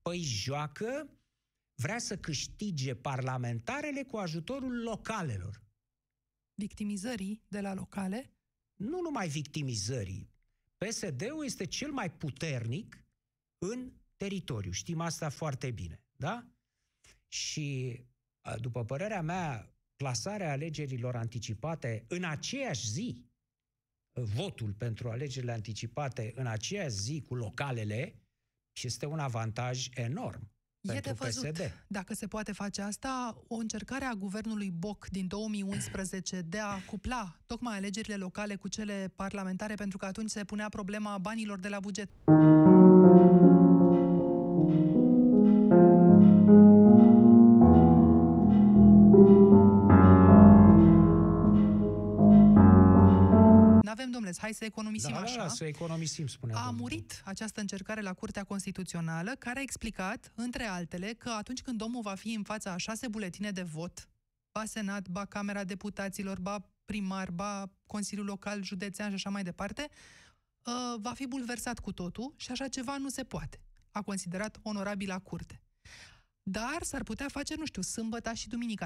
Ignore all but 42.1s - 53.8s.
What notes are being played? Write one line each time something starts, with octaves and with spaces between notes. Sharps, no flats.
D#3
F#3
F3
C#4
F3
F3
D#3
B3
G#3
F3
G#2
G#3
A#2
A#2
E2
E2
E1
E1
G3
G2
F#2
G#1
E3
G#3
G#2
G#3
G#1
F#2
G2
A3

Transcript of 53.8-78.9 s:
N-avem, domnule, hai să economisim da, așa. Da, să economisim, spunea A murit această încercare la Curtea Constituțională, care a explicat, între altele, că atunci când omul va fi în fața a șase buletine de vot, ba Senat, ba Camera Deputaților, ba primar, ba Consiliul Local, Județean și așa mai departe, uh, va fi bulversat cu totul și așa ceva nu se poate. A considerat onorabil curte. Dar s-ar putea face, nu știu, sâmbăta și duminica.